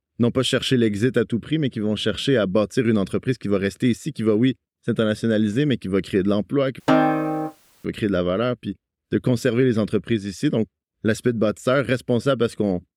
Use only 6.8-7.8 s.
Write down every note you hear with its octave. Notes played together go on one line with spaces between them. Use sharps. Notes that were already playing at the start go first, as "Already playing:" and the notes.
D#3 C4 D5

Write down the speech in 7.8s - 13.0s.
va créer de la valeur, puis de conserver les entreprises ici. Donc, l'aspect de bâtisseur responsable parce qu'on